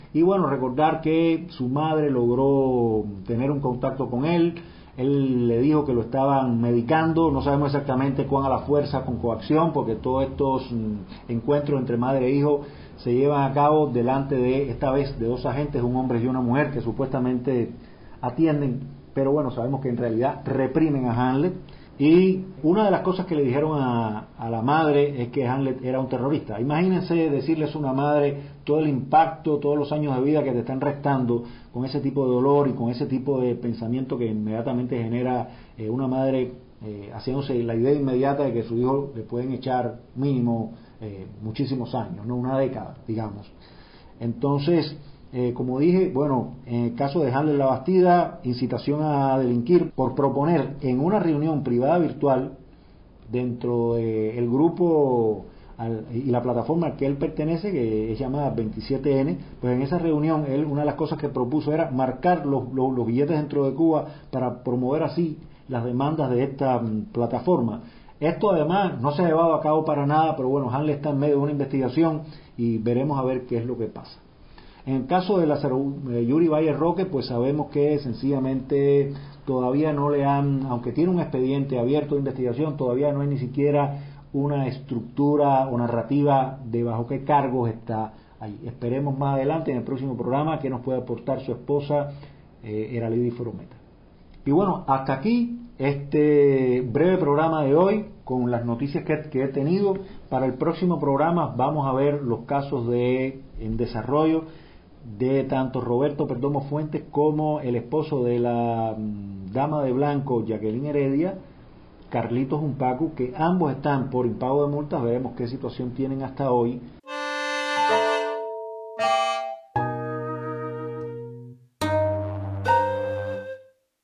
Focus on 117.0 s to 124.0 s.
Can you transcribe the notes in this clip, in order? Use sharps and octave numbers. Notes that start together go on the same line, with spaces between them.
D4 C5
A5
A4 E5 A#5
A#3 E5 G5 D6
B2 D#4 A#4 G#5
G2 D#4
B4 C5 A#5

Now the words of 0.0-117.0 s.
Y bueno, recordar que su madre logró tener un contacto con él, él le dijo que lo estaban medicando, no sabemos exactamente cuán a la fuerza con coacción, porque todos estos mm, encuentros entre madre e hijo se llevan a cabo delante de, esta vez, de dos agentes, un hombre y una mujer, que supuestamente atienden, pero bueno, sabemos que en realidad reprimen a Hamlet y una de las cosas que le dijeron a, la madre es que Hamlet era un terrorista. Imagínense decirles a una madre todo el impacto, todos los años de vida que te están restando con ese tipo de dolor y con ese tipo de pensamiento que inmediatamente genera eh, una madre eh, haciéndose la idea inmediata de que su hijo le pueden echar mínimo eh, muchísimos años, no una década, digamos. Entonces, eh, como dije, bueno, en el caso de Handler La Bastida, incitación a delinquir por proponer en una reunión privada virtual dentro del grupo y la plataforma al que él pertenece, que es llamada 27N, pues en esa reunión él una de las cosas que propuso era marcar los, los, billetes dentro de Cuba para promover así las demandas de esta mm, plataforma. Esto además no se ha llevado a cabo para nada, pero bueno, Hanley está en medio de una investigación y veremos a ver qué es lo que pasa. En el caso de la eh, Yuri Valle Roque, pues sabemos que sencillamente todavía no le han, aunque tiene un expediente abierto de investigación, todavía no hay ni siquiera una estructura o narrativa de bajo qué cargos está ahí. Esperemos más adelante en el próximo programa que nos pueda aportar su esposa, eh, Eralidy Forometa. Y bueno, hasta aquí este breve programa de hoy con las noticias que, que, he tenido. Para el próximo programa vamos a ver los casos de en desarrollo de tanto Roberto Perdomo Fuentes como el esposo de la mm, dama de blanco Jacqueline Heredia, Carlitos Umpacu, que ambos están por impago de multas, veremos qué situación tienen hasta hoy,